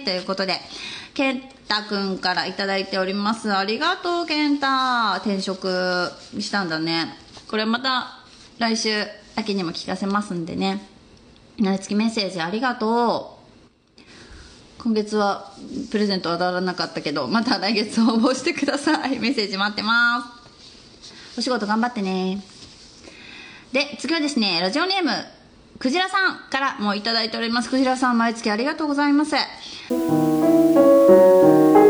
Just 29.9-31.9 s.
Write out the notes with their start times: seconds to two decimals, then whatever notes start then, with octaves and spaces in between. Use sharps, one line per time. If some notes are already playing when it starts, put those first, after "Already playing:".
Already playing: B3 E4
30.08 D#3
30.42 E4
30.76 C#4
31.08 F#3
31.42 D#3
31.75 G#4